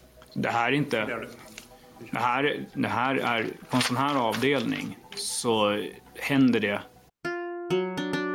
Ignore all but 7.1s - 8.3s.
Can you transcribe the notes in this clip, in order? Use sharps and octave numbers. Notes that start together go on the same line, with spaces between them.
F4
F#3
D4
D4